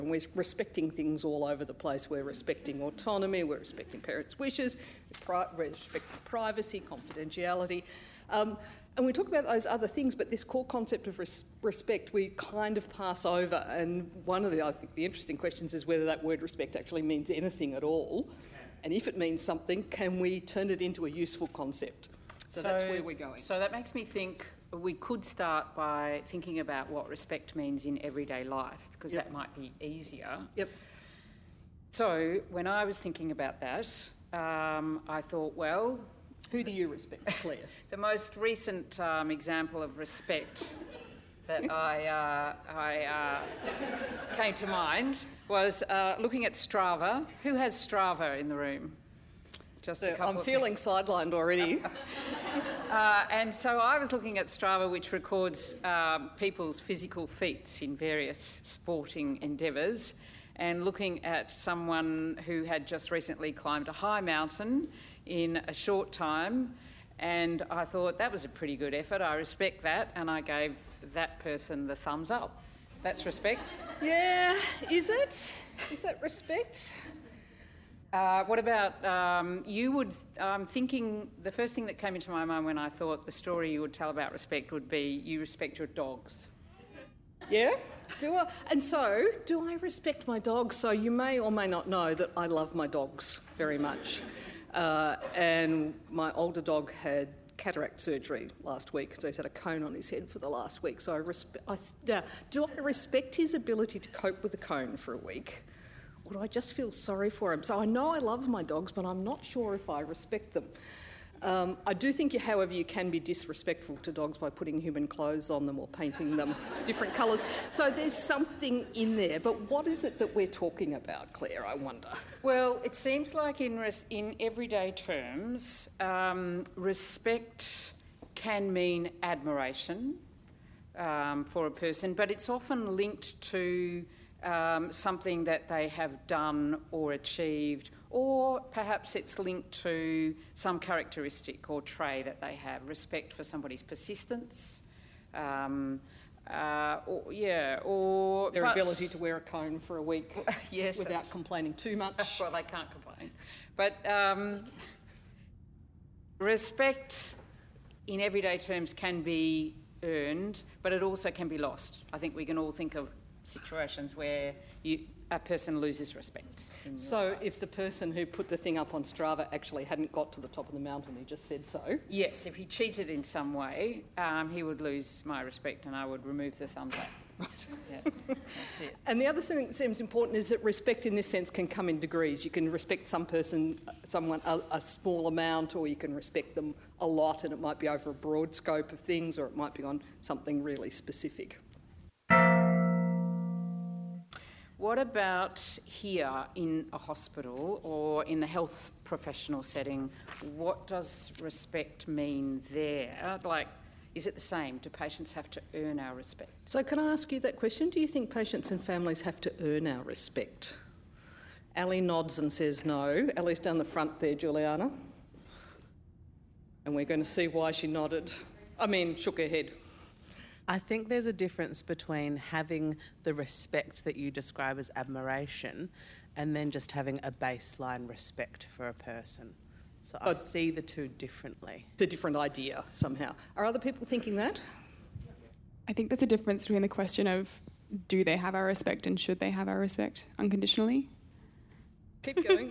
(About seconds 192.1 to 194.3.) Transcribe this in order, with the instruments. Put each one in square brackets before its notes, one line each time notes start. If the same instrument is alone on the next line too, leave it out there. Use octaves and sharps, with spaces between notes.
[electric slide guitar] F3 A#3 E5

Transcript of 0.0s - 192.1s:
And we're respecting things all over the place. We're respecting autonomy, we're respecting parents' wishes, we're respecting privacy, confidentiality. Um, and we talk about those other things, but this core concept of res- respect we kind of pass over. And one of the, I think, the interesting questions is whether that word respect actually means anything at all. And if it means something, can we turn it into a useful concept? So, so that's where we're going. So that makes me think we could start by thinking about what respect means in everyday life, because yep. that might be easier. Yep. So when I was thinking about that, um, I thought, well, who do you respect, Clare? the most recent um, example of respect that I, uh, I uh, came to mind was uh, looking at Strava. Who has Strava in the room? Just so a couple. I'm feeling sidelined already. Uh, and so I was looking at Strava, which records um, people's physical feats in various sporting endeavours, and looking at someone who had just recently climbed a high mountain in a short time. And I thought that was a pretty good effort. I respect that, and I gave that person the thumbs up. That's respect. Yeah, is it? Is that respect? Uh, what about um, you? Would I'm um, thinking the first thing that came into my mind when I thought the story you would tell about respect would be you respect your dogs. Yeah, do I? And so, do I respect my dogs? So you may or may not know that I love my dogs very much, uh, and my older dog had cataract surgery last week, so he's had a cone on his head for the last week. So I respect. I, do I respect his ability to cope with a cone for a week? or do I just feel sorry for him? So I know I love my dogs, but I'm not sure if I respect them. Um, I do think, however, you can be disrespectful to dogs by putting human clothes on them or painting them different colours. So there's something in there. But what is it that we're talking about, Clare? I wonder. Well, it seems like in res- in everyday terms, um, respect can mean admiration um, for a person, but it's often linked to um, something that they have done or achieved or perhaps it's linked to some characteristic or trait that they have respect for somebody's persistence. Um, uh, or, yeah, or Their ability to wear a cone for a week Yes, without complaining too much. well, they can't complain. But um, respect in everyday terms can be earned, but it also can be lost. I think we can all think of situations where you, a person loses respect. So, if the person who put the thing up on Strava actually hadn't got to the top of the mountain, he just said so. yes, if he cheated in some way, um, he would lose my respect, and I would remove the thumbs up. Right. Yeah, that's it. And the other thing that seems important is that respect in this sense can come in degrees. You can respect some person, someone a, a small amount, or you can respect them a lot, and it might be over a broad scope of things, or it might be on something really specific.